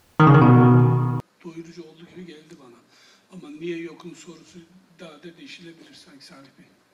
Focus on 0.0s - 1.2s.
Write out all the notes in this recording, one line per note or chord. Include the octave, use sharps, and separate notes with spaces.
D#3
C#3
D#3
B2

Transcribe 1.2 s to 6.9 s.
doyurucu olduğu gibi geldi bana. Ama niye yokun sorusu daha da değişilebilir sanki Salih Bey.